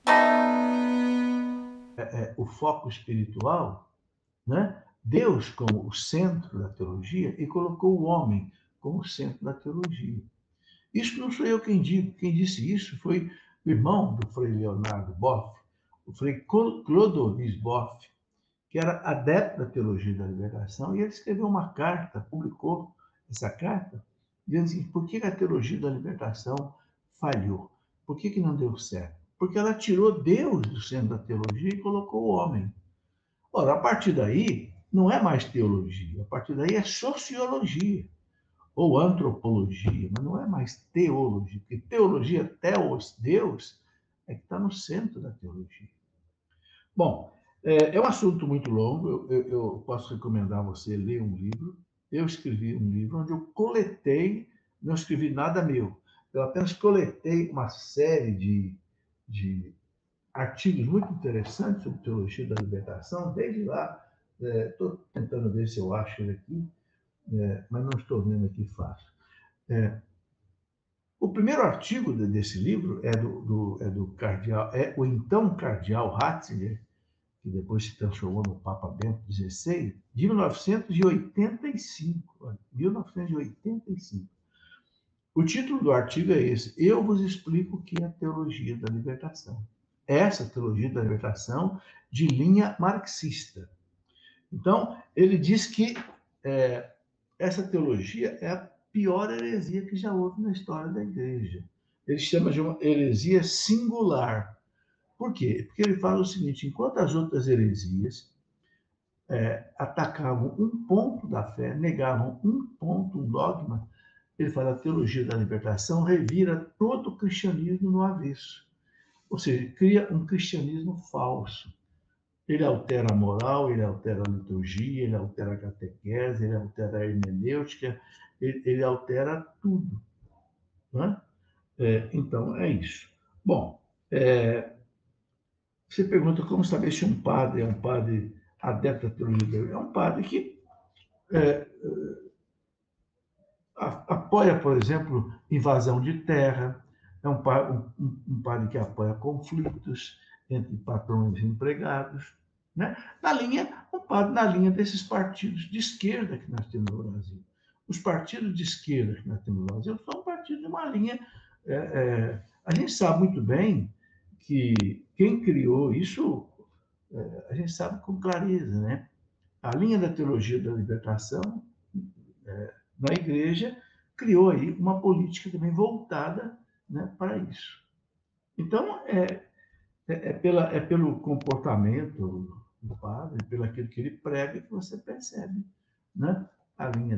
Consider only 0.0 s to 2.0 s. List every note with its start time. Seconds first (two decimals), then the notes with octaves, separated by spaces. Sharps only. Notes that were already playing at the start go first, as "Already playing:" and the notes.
0.07 G3 A3 B3 D#4